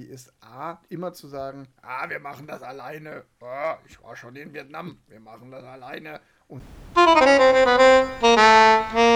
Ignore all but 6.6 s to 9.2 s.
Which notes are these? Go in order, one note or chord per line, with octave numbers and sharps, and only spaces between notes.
F4
E4
D#4
C4
C#4
C4
C4
B3
C4
A#3
A3
A#3